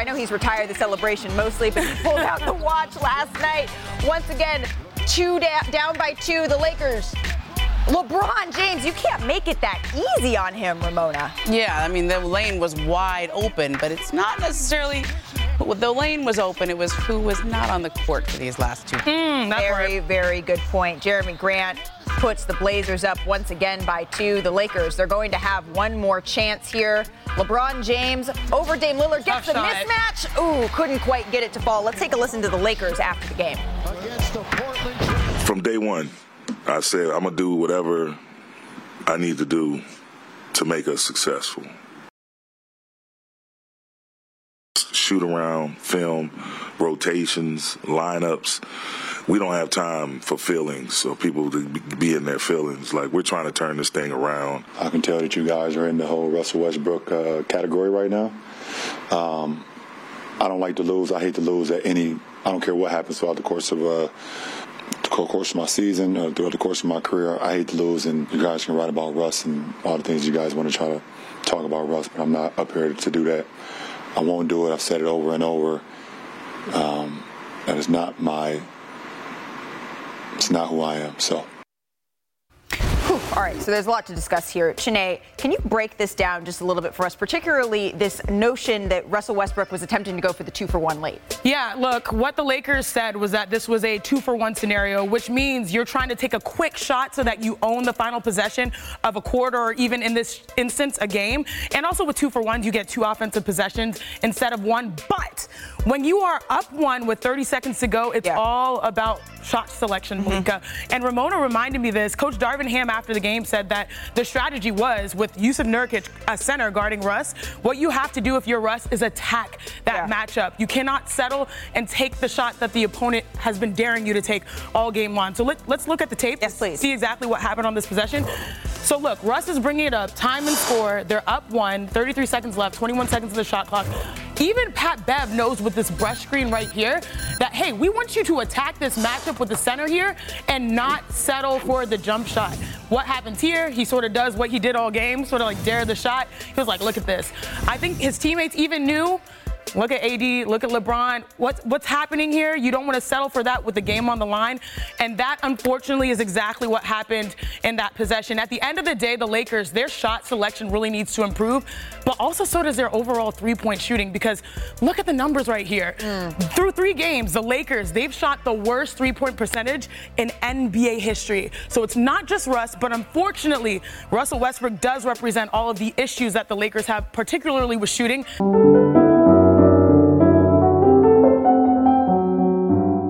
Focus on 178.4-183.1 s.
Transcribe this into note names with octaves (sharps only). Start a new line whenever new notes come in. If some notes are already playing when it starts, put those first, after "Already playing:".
Already playing: G3
A4
D3
B4
B3 E4
F#2
F#2 D4
D3
F#2 E4
E4
D3
F#4
C4 G4
A4
C4
C5
C4 F#5
F#5
C4
G5
F#3
F#3
G2